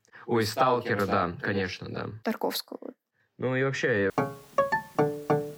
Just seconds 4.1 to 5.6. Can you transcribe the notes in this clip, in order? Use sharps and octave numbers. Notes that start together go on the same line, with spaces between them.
C#3
C#5
A5
D3
D3